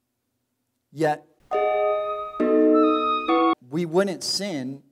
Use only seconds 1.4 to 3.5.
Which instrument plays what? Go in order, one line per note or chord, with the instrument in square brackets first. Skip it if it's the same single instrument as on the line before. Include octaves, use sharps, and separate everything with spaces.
[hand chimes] G#4 D#5 F#5 [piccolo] D#6
[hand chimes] B3 D#4 F#4 A4 D#5
[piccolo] E6
D#6
[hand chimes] E4 B4 F#5 [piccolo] C#6